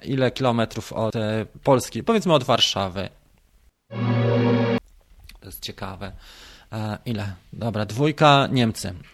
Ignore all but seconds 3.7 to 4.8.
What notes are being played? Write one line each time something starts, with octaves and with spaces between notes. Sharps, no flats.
A#2 G3 B3 C#5
A#4